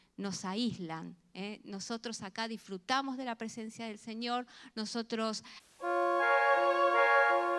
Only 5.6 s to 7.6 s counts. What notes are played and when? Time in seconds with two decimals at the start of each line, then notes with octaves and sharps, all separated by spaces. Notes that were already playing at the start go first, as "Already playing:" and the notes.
5.83 F4 C#5
6.20 A#4 F5 G#5
6.56 F4
6.94 A#4 F5 G#5
7.30 F4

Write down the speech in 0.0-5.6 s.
nos aíslan. ¿eh? Nosotros acá disfrutamos de la presencia del Señor, nosotros